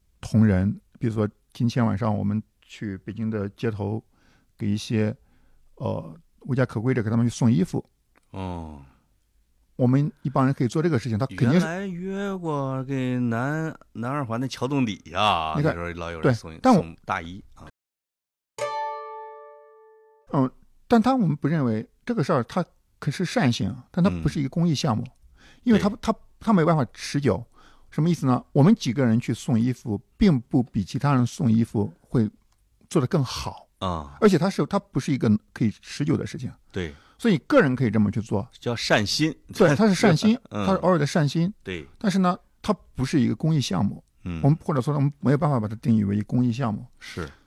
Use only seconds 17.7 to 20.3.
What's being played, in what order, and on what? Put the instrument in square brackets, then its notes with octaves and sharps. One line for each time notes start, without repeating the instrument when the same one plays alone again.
[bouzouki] A4 D5